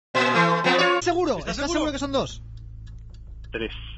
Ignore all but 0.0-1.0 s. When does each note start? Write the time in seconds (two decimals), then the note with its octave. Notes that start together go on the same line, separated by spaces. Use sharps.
0.15 A#2
0.34 E3 A3
0.64 F3 B3 C4
0.78 F4 C#5